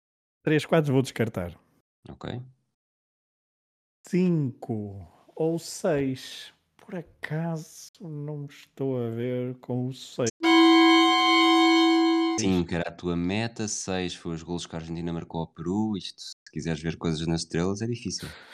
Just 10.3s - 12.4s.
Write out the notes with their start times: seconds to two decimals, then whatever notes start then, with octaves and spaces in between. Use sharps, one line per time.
10.43 E4 F#5 C6
11.26 E4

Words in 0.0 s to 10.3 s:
3 quadros vou descartar. Ok. 5 ou 6. Por acaso não estou a ver com o 6.